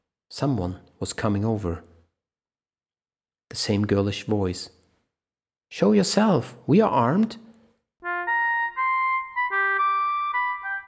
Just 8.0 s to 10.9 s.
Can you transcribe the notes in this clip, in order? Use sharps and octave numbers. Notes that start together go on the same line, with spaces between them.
F4
A#5
C6
B5
G4
D6
B5
G5